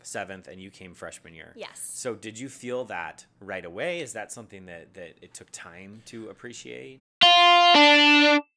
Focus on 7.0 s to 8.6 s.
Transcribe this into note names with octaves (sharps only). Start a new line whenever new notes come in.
F4
D4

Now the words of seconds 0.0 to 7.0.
Seventh, and you came freshman year. Yes. So did you feel that right away? Is that something that that it took time to appreciate?